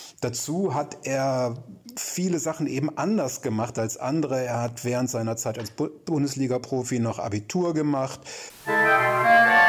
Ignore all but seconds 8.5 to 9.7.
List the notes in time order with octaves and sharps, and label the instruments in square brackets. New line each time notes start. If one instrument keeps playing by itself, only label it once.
[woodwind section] C#3 G#3 E4 A4 A5
A4 D#5 E5 G5
B2 C6
A#3
B4 C#5 D5 F#5 A5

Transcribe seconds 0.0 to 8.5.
Dazu hat er viele Sachen eben anders gemacht als andere. Er hat während seiner Zeit als Bundesliga-Profi noch Abitur gemacht.